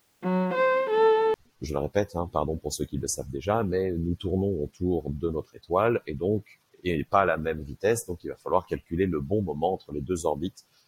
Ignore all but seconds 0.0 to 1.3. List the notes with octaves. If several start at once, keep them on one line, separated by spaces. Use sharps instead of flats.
F#3
C5
A4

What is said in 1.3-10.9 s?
je le répète, hein, pardon pour ceux qui le savent déjà, mais nous tournons autour de notre étoile et donc, et pas à la même vitesse, donc il va falloir calculer le bon moment entre les deux orbites,